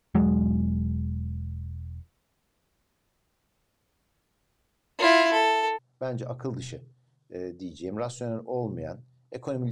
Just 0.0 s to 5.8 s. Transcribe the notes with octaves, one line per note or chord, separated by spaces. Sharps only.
E1 F#3 G#3
E4 F4
A4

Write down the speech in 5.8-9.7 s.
bence akıl dışı e, diyeceğim, rasyonel olmayan, ekonomi